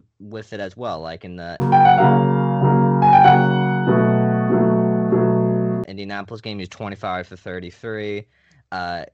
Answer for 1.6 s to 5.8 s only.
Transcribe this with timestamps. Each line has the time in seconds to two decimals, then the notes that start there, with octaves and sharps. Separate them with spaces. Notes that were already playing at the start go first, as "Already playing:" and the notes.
Already playing: C#3 F#3 A#3
1.72 G5
1.85 F#5
1.98 C#3 F#3 A#3 F5
2.61 C#3 F#3 A#3
3.02 G#5
3.13 G5
3.23 C#3 F#3 A#3 F#5
3.87 B2 F#3 A3
4.49 B2 F#3 A3
5.12 B2 F#3 A3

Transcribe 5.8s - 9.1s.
Indianapolis game, he was twenty five for thirty three. Uh,